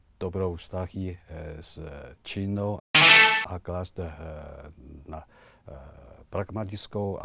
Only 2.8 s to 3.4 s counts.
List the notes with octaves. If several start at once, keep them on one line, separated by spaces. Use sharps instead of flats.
D#3
E3
A3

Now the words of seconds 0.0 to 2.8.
dobrou vztahy s Čínou